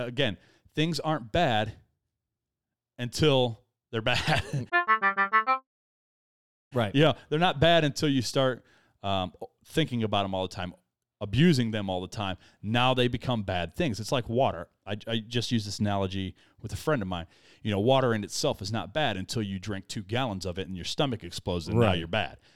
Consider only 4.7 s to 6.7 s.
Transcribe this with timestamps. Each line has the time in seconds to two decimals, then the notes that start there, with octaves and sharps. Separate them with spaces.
4.73 F4
4.88 A3
5.02 G3
5.17 G3
5.32 A3
5.47 C4